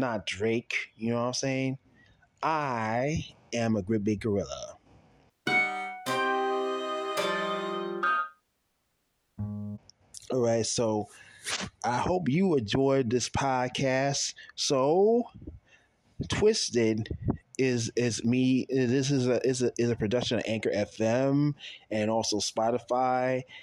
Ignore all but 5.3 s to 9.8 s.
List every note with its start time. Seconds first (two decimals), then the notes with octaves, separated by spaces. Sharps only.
5.47 G3 D#4 F#5
6.06 E3 C4 G4 C5 D#5 G5
7.17 F3 G3 D5
8.03 A3 A#3 C#5 D#6 F6 G6
9.39 G#2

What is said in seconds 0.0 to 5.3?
not Drake. You know what I'm saying? I am a great big gorilla.